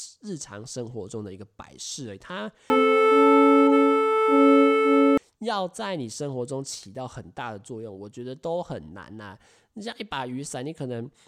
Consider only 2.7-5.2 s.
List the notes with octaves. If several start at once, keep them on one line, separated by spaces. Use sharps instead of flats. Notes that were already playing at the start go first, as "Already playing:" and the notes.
Already playing: C4 A4
C#4
A4
C#4
C#4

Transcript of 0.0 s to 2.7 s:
日常生活中的一个摆饰而已，它